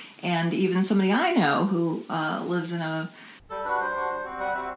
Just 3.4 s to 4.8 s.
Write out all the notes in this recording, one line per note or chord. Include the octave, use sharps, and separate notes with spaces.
G3 A4
D4 F#4 B4
G3 C5
D4 F#4
G3
C4 F#4
G3 F#5
C4 F#4 E5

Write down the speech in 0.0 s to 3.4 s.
and even somebody I know who uh, lives in a,